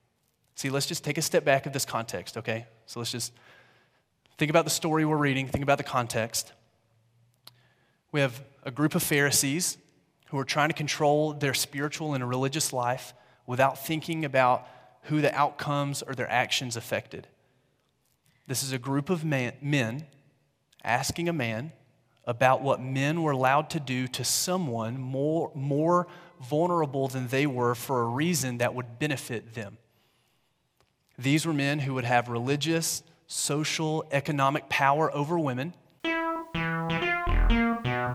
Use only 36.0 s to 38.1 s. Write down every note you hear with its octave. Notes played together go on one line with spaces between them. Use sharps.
E4
E3
E3
F4
E1
A#3
B2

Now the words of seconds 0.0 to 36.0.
See, let's just take a step back of this context, okay? So let's just think about the story we're reading, think about the context. We have a group of Pharisees who are trying to control their spiritual and religious life without thinking about who the outcomes or their actions affected. This is a group of man, men asking a man, about what men were allowed to do to someone more, more vulnerable than they were for a reason that would benefit them. These were men who would have religious, social, economic power over women,